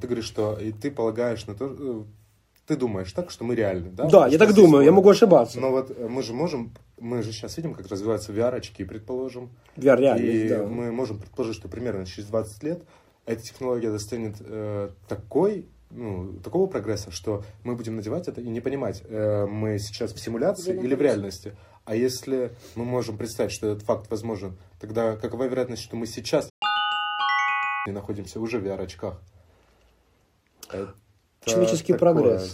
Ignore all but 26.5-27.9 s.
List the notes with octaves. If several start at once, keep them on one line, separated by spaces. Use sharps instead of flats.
G#5 D#6 F#6 F7
F#7
F7
G#5 C#6 F#6
B6
C#7
D#7
D#7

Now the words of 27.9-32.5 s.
не находимся уже в VR-очках? Такое, прогресс.